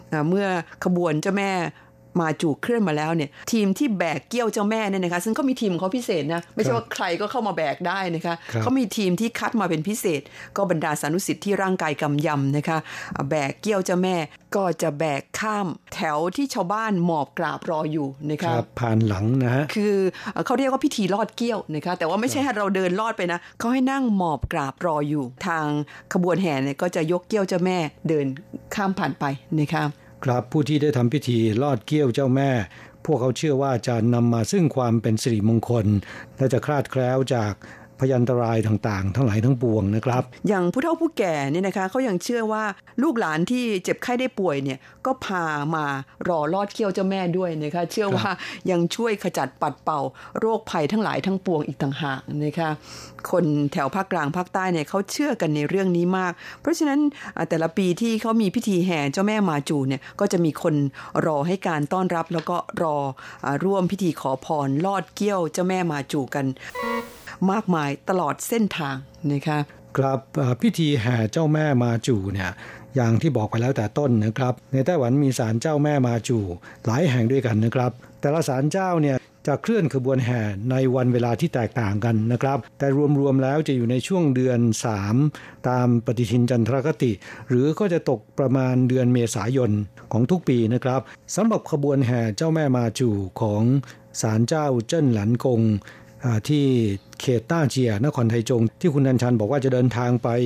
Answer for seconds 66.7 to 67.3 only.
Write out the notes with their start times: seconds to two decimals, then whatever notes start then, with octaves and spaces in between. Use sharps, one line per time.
66.75 B4
66.79 C#5
66.83 A#3